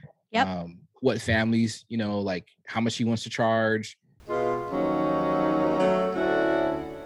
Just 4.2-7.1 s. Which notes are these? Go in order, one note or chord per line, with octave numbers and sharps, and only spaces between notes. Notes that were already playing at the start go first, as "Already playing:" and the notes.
B2 G#3 F4
D#2 F3 F#3 C#4 D#4
F#3 A3
D2 C#4 D4 E4 F#4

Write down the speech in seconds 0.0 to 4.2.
Yep. um, what families, you know, like how much she wants to charge.